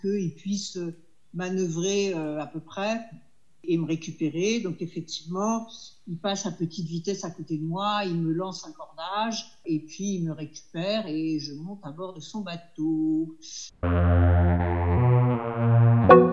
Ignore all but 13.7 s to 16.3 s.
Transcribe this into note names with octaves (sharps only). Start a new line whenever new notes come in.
F2
F2
B2
A#2
F#2
F3 B3 F#4 B4